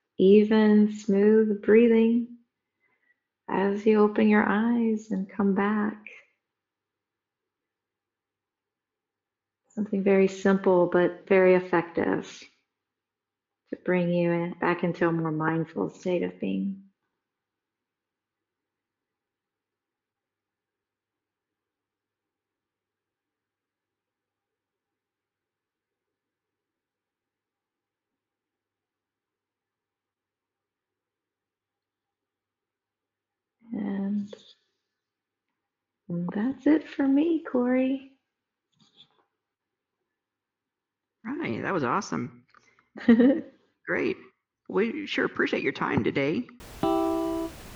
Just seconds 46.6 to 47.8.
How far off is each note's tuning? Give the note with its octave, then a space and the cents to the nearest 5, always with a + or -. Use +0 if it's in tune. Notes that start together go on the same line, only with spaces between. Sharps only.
E4 +0 G4 +0